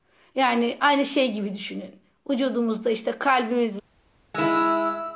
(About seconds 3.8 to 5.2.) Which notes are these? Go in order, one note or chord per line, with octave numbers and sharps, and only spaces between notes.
G#3 E4 E6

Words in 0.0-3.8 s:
Yani aynı şey gibi düşünün. Vücudumuzda işte kalbimiz